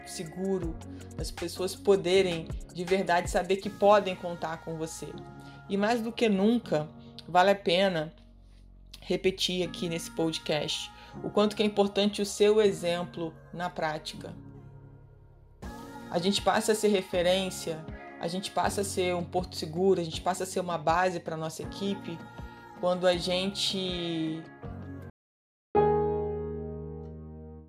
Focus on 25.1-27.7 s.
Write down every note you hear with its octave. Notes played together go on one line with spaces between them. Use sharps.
D#2 D#3 G#4 G#5